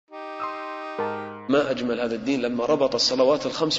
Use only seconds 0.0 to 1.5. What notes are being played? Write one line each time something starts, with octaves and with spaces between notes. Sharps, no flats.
D#4 G4
C6 D#6 E6
G#2 A#4 A5